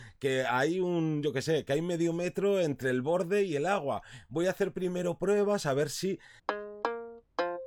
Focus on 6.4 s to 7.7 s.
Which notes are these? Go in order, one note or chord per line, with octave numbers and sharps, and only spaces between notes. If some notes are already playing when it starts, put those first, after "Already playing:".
G#3
A#3
F3